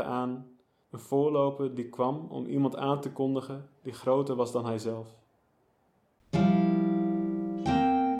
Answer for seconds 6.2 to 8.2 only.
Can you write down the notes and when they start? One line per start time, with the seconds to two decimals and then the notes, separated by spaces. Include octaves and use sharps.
6.33 F3 G3 E4 F5
7.66 A#3 C4 G5